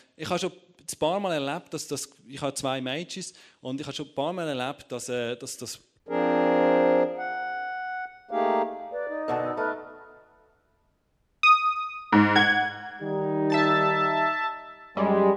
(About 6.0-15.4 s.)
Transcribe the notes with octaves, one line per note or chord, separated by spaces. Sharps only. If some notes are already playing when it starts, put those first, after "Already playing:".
F3 C4 D4 G#4 A#4
F#5
A3 A#3 D#4 G4 G#4 F5
B4 D5
D#4
F#2 B2 D3 F#5 A5
E6
A3 B4 B5 F6
D#6
G#2
F#5 G#6
D#3 G3 D#4
E5 A5 A6
F#2 G3 G#3